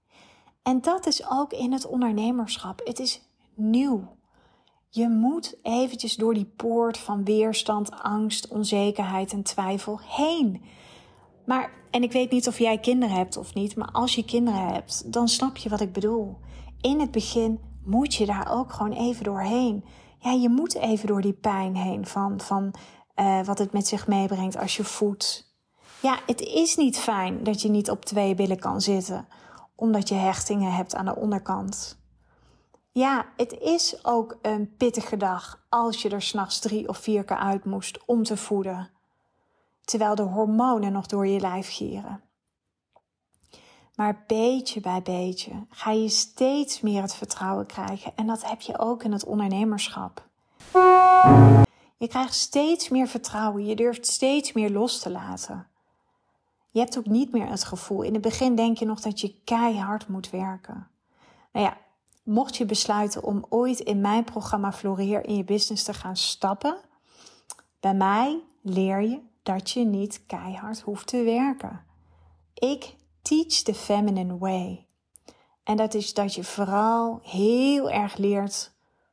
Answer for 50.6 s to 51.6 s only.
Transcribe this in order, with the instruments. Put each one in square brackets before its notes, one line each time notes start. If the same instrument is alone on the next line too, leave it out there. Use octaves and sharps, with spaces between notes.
[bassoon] F#4
[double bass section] A2 C#3